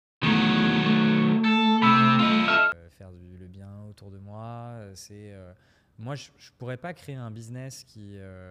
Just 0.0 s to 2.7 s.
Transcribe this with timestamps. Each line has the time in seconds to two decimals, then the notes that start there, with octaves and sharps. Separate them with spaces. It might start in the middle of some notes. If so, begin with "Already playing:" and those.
0.23 E2 D#3 F#3 A3
0.86 A3
1.44 A4
1.82 C3 B5 E6
2.19 F4 D#5
2.48 A4 E5 F6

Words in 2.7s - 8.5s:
faire le bien autour de moi. C'est, moi, je, je pourrais pas créer un business qui,